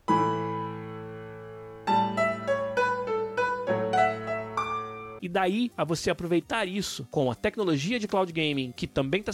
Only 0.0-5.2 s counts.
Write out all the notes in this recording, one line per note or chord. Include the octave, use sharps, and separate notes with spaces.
A2 E3 A3 B5
A2 G3 A5
E5
C#5
B4
A4
B4
A2 F#3 A3 C#5
F#5
E5
E5
D6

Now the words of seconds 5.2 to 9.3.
E daí a você aproveitar isso com a tecnologia de cloud gaming que também está